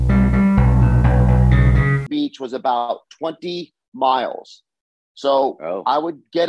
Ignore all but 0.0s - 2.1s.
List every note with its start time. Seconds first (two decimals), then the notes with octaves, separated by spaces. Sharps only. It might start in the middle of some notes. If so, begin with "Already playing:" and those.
Already playing: B1
0.09 G3
0.33 G3
0.57 B1
0.81 A#2
1.04 B1
1.28 B1
1.51 C#3
1.75 C#3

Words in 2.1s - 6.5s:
Beach was about twenty miles. So oh. I would get